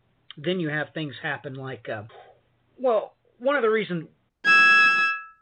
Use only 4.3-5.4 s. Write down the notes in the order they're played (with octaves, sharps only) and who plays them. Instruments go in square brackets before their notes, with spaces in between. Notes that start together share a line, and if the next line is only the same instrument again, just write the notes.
[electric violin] E6 G#6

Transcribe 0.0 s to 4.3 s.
Then you have things happen like, uh, well, one of the reason,